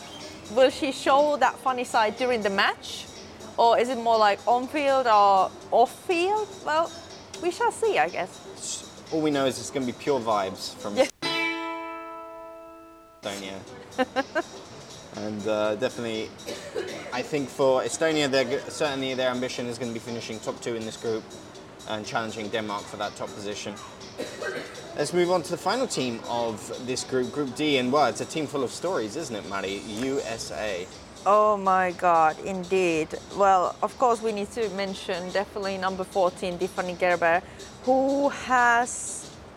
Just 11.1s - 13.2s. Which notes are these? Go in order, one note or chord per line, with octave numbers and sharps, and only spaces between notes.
E4 A4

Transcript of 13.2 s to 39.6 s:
Estonia. and uh, definitely, I think for Estonia, they're, certainly their ambition is going to be finishing top two in this group and challenging Denmark for that top position. Let's move on to the final team of this group, Group D. And well, it's a team full of stories, isn't it, Mari? USA. Oh my god, indeed. Well, of course, we need to mention definitely number 14, Tiffany Gerber, who has